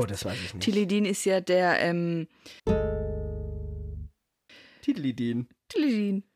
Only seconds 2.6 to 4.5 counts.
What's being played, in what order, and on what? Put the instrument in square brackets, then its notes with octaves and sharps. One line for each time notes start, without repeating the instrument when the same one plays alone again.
[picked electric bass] G1 D2 [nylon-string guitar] G#3 A4